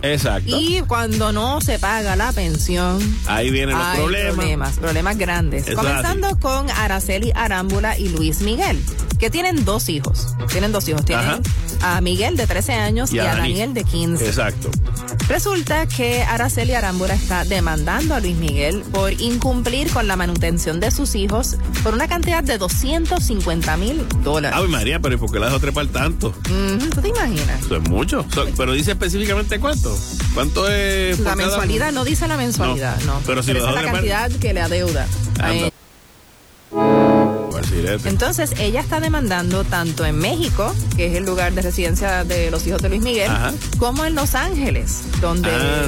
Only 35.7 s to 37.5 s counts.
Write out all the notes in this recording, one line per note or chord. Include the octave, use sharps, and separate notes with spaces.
G#2 C#3 A3 E4 G#4